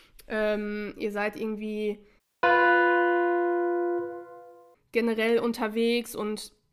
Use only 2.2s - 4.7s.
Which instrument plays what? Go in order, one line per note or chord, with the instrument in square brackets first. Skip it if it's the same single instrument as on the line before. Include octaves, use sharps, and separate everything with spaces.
[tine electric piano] F4 B4